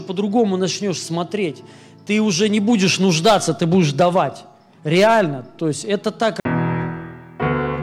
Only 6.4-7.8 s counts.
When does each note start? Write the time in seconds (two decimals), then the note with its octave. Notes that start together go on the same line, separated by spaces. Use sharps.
6.45 E1 E2 B2
7.40 D2 D3 B3 F#4